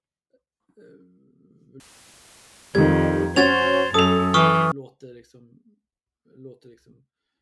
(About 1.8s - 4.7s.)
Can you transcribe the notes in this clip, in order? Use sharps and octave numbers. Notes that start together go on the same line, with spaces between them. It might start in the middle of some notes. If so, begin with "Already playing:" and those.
F2 D#3 G3 G#6
C#4 F#4 C5 G#6 A6 F7
F#2 A4 D#6 F7
E3 C#6 D#6 F6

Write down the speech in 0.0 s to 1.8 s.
eh,